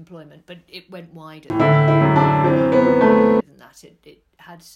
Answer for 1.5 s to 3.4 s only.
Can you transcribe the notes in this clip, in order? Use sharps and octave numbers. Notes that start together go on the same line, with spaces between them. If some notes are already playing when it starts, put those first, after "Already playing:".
Already playing: A2 E3
D3 E4
E4
F#2
D4
E3 C4
B3
E3
A3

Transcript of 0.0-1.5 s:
employment, but it went wider